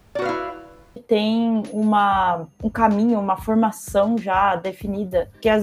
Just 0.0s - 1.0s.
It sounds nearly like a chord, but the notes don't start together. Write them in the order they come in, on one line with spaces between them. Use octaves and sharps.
D5 F#4 B4 F5 E4